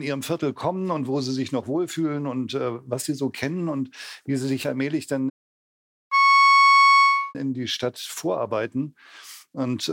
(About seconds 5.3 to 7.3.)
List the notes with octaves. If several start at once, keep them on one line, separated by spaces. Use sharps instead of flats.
C#6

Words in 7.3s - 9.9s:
in die Stadt vorarbeiten. Und